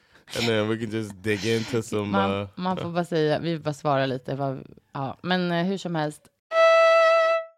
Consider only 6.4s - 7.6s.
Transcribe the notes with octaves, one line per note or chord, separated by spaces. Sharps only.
E5